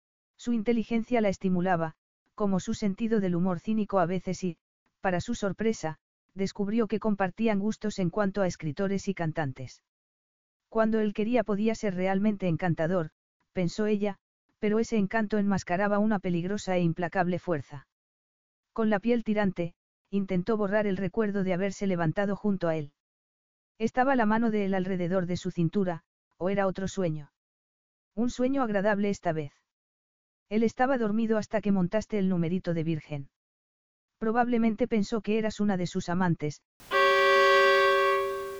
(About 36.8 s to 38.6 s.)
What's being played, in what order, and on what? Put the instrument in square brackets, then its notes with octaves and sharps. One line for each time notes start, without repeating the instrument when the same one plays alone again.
[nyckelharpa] G4 C#5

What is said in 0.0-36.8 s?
Su inteligencia la estimulaba, como su sentido del humor cínico a veces y, para su sorpresa, descubrió que compartían gustos en cuanto a escritores y cantantes. Cuando él quería podía ser realmente encantador, pensó ella, pero ese encanto enmascaraba una peligrosa e implacable fuerza. Con la piel tirante, intentó borrar el recuerdo de haberse levantado junto a él. Estaba la mano de él alrededor de su cintura, o era otro sueño. Un sueño agradable esta vez. Él estaba dormido hasta que montaste el numerito de virgen. Probablemente pensó que eras una de sus amantes,